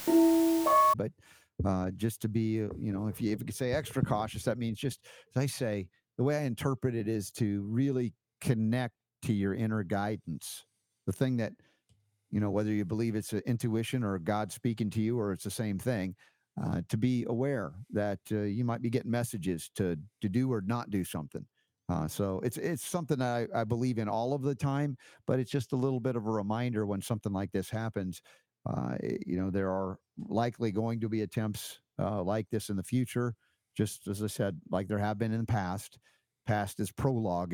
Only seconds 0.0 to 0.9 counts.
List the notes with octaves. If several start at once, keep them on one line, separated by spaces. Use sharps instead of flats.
E4
D#5 C#6